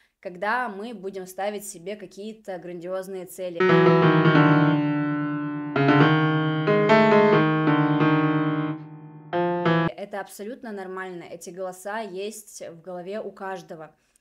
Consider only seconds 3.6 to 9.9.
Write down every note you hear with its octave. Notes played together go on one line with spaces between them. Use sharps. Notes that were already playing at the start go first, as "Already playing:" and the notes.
Already playing: F#3
E3
E3
D#3
D#3
D3
C#3
D3
D#3
G#3
A3
G#3
D#3
D3
D#3
F3
E3